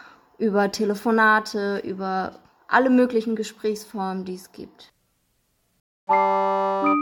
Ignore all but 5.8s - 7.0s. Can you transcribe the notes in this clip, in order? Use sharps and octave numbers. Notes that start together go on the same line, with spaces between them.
G3 A5 D6 C7
D4 D#6 D7